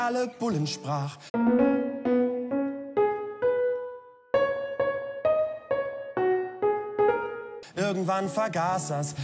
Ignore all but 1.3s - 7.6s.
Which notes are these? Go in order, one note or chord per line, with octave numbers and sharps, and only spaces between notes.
A#3
B3
C#4
B3
C#4
G#4
B4
C#5
C#5
D#5
C#5
F#4
G#4
G#4
A#4